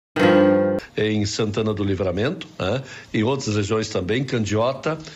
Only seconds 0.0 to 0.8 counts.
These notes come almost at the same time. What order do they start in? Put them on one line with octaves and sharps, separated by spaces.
D#3 G2 F3